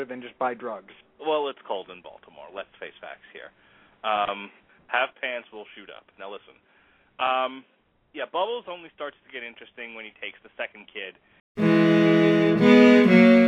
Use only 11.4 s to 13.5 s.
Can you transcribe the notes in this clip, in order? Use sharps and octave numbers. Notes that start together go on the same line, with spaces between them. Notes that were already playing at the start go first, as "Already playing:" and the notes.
E3 G#3
G#3 B3
F#3 A#3